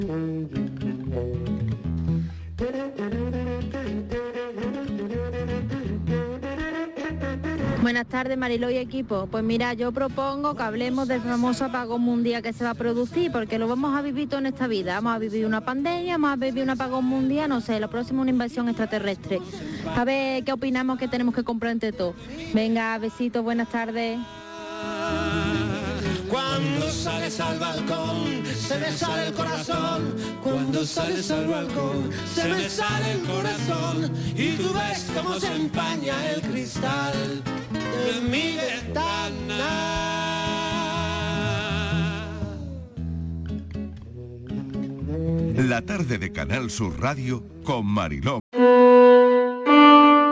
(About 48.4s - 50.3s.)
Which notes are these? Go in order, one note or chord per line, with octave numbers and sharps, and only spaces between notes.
B3
D4